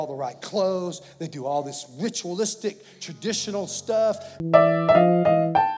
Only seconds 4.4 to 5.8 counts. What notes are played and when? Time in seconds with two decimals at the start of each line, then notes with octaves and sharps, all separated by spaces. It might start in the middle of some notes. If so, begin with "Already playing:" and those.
Already playing: E3
4.54 D5 E5
4.89 E5
4.94 F3 D#5 F5
5.25 E3 D#5 F5
5.55 G5 A5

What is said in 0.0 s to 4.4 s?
all the right clothes. They do all this ritualistic, traditional stuff.